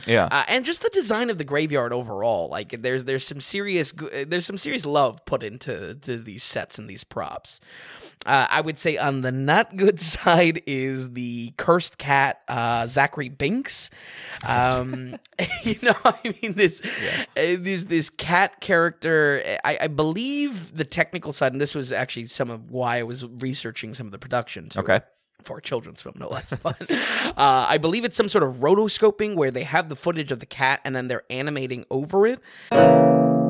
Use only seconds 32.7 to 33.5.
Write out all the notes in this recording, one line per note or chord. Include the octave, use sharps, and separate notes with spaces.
C#3 E3 A#3